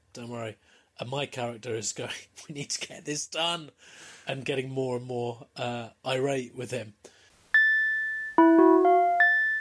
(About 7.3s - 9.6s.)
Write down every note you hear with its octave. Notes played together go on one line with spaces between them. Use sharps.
A6
E4
F#4
F5
A6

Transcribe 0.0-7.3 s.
Don't worry. And my character is going, we need to get this done, and getting more and more uh, irate with him.